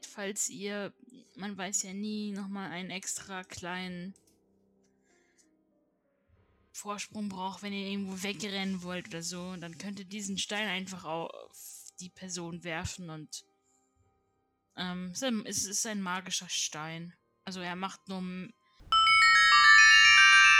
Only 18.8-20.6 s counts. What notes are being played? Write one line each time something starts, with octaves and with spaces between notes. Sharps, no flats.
E6
C#7
A#6
G#6
D6
A6
D#7
F7
D7
G6
G6
E7